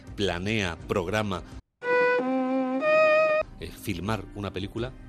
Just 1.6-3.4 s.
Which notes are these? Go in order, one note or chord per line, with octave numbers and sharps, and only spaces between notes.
B4
C4
D#5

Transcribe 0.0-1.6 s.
planea, programa,